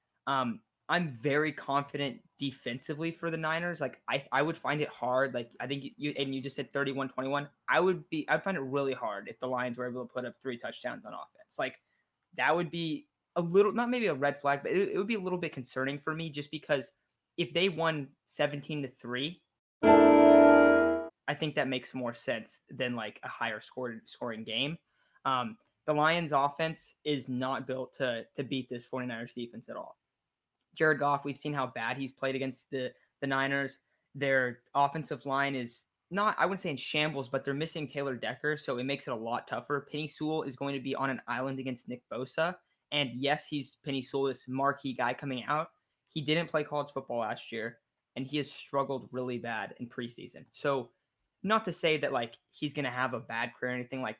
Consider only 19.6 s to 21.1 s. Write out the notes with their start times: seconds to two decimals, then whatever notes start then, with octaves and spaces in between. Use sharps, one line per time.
19.83 E2 A3 D4 E4 G#4 A#4 A5